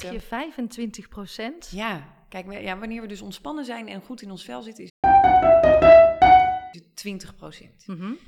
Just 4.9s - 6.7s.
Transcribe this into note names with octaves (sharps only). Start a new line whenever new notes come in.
G5
F#5
E5
D#5
E5
F#5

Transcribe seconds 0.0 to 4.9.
zeg je 25 procent? Ja, kijk, ja, wanneer we dus ontspannen zijn en goed in ons vel zitten, is